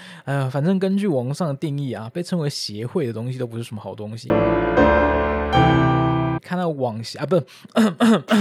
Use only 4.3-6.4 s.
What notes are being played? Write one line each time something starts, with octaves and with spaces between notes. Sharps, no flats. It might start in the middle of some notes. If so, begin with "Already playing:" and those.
Already playing: A1 A2 F3 A3 D4
D2 D3 A3 D4 C5
C3 E3 G5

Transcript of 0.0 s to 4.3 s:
哎呀，反正根据网上的定义啊，被称为协会的东西都不是什么好东西。